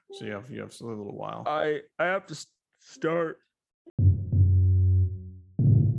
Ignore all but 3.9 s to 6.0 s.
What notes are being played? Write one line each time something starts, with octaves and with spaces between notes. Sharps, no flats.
F#2
F#2
A2
G#2
A2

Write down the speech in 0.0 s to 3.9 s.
So you have you have a little while. I I have to start